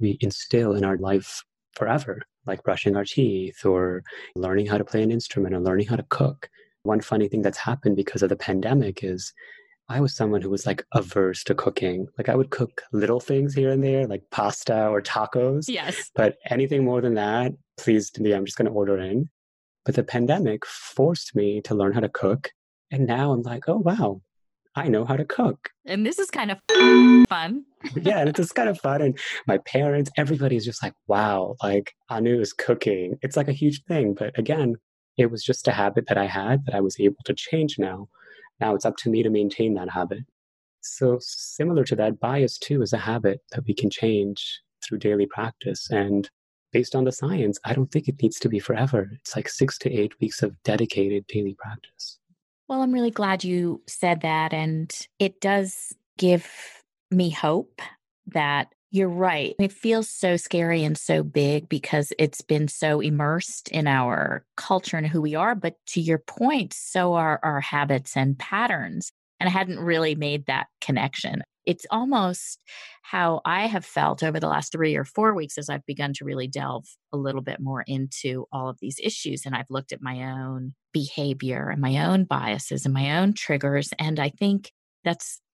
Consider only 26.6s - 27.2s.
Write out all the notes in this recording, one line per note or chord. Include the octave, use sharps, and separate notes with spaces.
A4
F#4
B3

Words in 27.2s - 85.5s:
fun. yeah, and it's just kind of fun. And my parents, everybody's just like, wow, like Anu is cooking. It's like a huge thing. But again, it was just a habit that I had that I was able to change now. Now it's up to me to maintain that habit. So, similar to that, bias too is a habit that we can change through daily practice. And based on the science, I don't think it needs to be forever. It's like six to eight weeks of dedicated daily practice. Well, I'm really glad you said that. And it does give me hope that you're right. It feels so scary and so big because it's been so immersed in our culture and who we are. But to your point, so are our habits and patterns. And I hadn't really made that connection. It's almost how I have felt over the last three or four weeks as I've begun to really delve a little bit more into all of these issues. And I've looked at my own behavior and my own biases and my own triggers. And I think that's